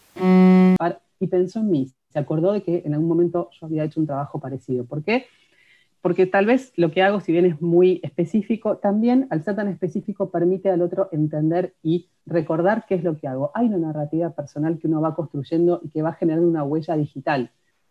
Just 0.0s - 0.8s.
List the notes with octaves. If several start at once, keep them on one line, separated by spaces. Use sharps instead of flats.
F#3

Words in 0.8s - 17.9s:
A y pensó en mí. Se acordó de que en algún momento yo había hecho un trabajo parecido. ¿Por qué? Tal vez lo que hago, si bien es muy específico, también al ser tan específico permite al otro entender y recordar qué es lo que hago. Hay una narrativa personal que uno va construyendo y que va generando una huella digital,